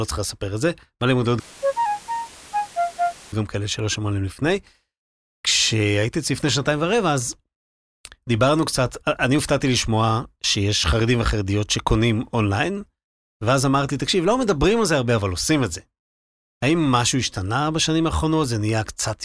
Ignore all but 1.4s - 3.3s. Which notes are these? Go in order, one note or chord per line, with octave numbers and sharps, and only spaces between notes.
C#5
A#5
G#5
A#5
G#5
F5
F5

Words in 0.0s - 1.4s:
צריך לספר את זה, מעלה למודעות